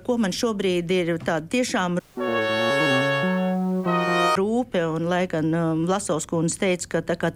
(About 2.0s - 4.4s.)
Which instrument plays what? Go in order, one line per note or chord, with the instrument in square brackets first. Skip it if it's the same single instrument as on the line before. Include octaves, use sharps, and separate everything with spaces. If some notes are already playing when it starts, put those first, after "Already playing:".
[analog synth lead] B2 [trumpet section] F#4 A4 C#5
[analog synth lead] A#2
A2
A2
A#2
C#3
D#3
C#3
C3
C#3
F#3
[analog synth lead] F3 [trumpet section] D#4 F#4 A#4 D#5
[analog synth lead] F3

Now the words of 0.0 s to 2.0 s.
ko man šobrīd ir tāda tiešām